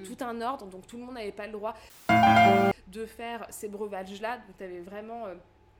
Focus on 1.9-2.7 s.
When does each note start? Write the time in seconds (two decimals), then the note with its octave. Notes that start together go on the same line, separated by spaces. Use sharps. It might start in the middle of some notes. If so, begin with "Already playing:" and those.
2.09 A2 F5
2.23 A2 G5
2.36 F5
2.45 G3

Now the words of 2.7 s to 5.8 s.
de faire ces breuvages-là. Donc, tu avais vraiment euh,